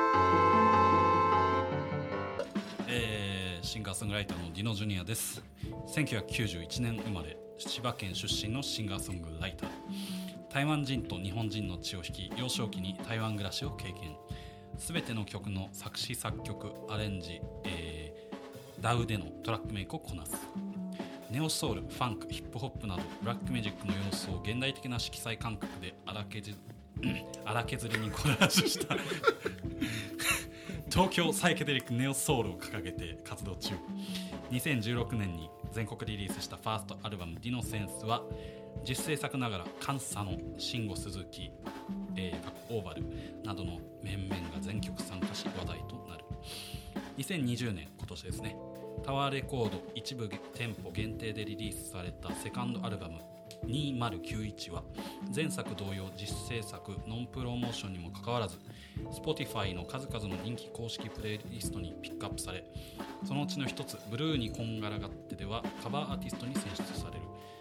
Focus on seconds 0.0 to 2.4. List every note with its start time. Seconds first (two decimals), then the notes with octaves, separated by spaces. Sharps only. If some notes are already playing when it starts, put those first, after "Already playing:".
Already playing: E4 A4 C5
0.13 F#2
0.32 E3
0.53 A3
0.73 F#2
0.92 E3
1.13 E3
1.32 F#2
1.52 C4
1.72 D3
1.92 D3
2.12 G2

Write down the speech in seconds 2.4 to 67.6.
えーシンガーソングライターのディノ・ジュニアです。1991年生まれ、千葉県出身のシンガーソングライター。台湾人と日本人の血を引き、幼少期に台湾暮らしを経験。すべての曲の作詞作曲、アレンジ、えーダウでのトラックメイクをこなす。ネオソウル、ファンク、ヒップホップなどブラックミュージックの要素を現代的な色彩感覚で荒削り荒削りにコラージュした東京サイケデリックネオソウルを掲げて活動中 2016年に全国リリースしたファーストアルバム「ディノセンスは 実制作ながら関西の慎吾鈴木、えーオーバルなどの面々が全曲参加し話題となる。2020年今年ですね。タワーレコード一部店舗限定でリリースされたセカンドアルバム 2091は 前作同様実制作ノンプロモーションにもかかわらず Spotify の数々の人気公式プレイリストにピックアップされ そのうちの一つ「ブルーにこんがらがって」ではカバーアーティストに選出される、